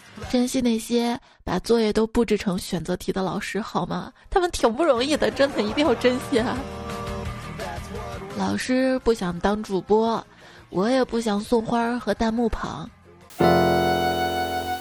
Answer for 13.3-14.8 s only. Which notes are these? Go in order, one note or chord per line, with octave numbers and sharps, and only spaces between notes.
F1 F4 G#4 D5 E5 F#5